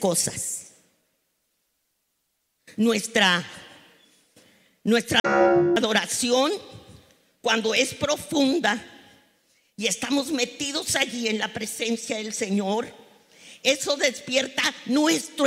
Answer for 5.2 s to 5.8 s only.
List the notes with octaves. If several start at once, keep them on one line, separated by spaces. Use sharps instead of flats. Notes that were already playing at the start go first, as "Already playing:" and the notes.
C#2 C#3 F4
F4
D#3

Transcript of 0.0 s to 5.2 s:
cosas. Nuestra, nuestra